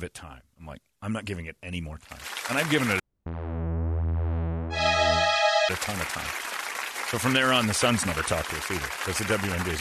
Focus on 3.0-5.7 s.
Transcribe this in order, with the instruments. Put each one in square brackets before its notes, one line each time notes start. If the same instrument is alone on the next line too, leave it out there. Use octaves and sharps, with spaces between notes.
[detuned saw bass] E2
[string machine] D#5 E5 G#5